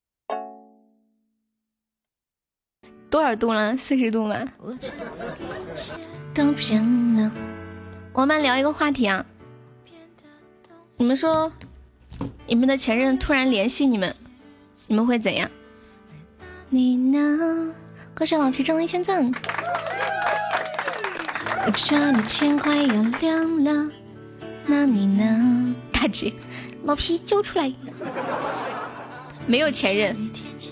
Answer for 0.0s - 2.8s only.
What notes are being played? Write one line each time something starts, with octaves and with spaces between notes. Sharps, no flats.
A3 C#4 F#4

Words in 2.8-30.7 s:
多少度了？四十度吗？都变了。我们聊一个话题啊，你们说，你们的前任突然联系你们，你们会怎样？你呢？恭喜老皮中了一千赞。我这里天快要亮了，那你呢？大姐，老皮揪出来。没有前任。